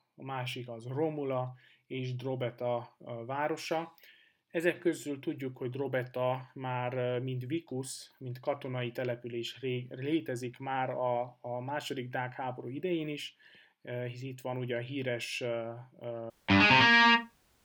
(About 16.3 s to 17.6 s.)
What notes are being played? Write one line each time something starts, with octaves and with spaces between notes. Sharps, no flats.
G2
G#3
C3
A#3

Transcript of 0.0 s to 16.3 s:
a másik az Romula és Drobeta városa. Ezek közül tudjuk, hogy Drobeta már mint Vikus, mint katonai település létezik már a, a második Dák háború idején is, hisz itt van ugye a híres